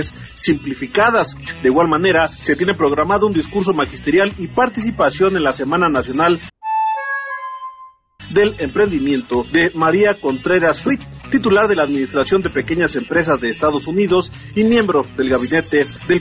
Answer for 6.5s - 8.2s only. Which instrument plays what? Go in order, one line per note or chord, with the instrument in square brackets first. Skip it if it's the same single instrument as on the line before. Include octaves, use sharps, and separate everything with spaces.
[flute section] A5
C#5
C6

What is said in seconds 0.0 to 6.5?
simplificadas. De igual manera, se tiene programado un discurso magisterial y participación en la Semana Nacional